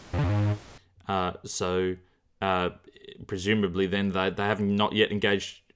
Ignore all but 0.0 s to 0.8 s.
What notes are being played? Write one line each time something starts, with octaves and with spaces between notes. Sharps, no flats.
F2
D3
F2
G#2